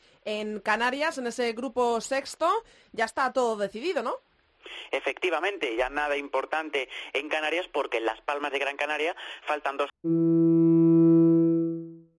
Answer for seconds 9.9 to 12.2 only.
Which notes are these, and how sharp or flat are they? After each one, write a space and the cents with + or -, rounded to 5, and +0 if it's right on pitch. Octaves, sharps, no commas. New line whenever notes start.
E3 +5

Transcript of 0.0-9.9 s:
En Canarias, en ese grupo sexto, ya está todo decidido, ¿no? Efectivamente, ya nada importante en Canarias porque en Las Palmas de Gran Canaria faltan dos